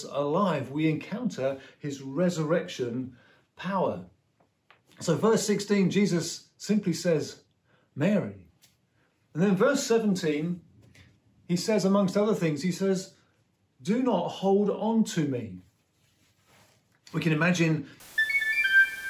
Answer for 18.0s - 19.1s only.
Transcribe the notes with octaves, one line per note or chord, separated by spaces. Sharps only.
A6
C#7
A6
D7
G6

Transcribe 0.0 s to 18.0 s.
alive, we encounter his resurrection power. So, verse 16, Jesus simply says, Mary. And then verse 17, he says, amongst other things, he says, Do not hold on to me. We can imagine